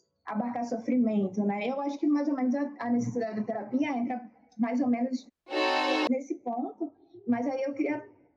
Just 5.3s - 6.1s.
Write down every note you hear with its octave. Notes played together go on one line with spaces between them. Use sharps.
C4 D#4 F#4 A4 C#5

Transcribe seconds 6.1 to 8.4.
nesse ponto, mas aí eu queria